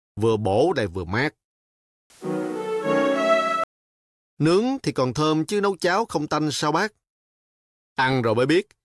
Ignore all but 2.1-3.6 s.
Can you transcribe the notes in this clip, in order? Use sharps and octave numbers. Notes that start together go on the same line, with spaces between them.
D#3 F#3 B3
A4
D#3 F#3 A3 C#4 C#5
E5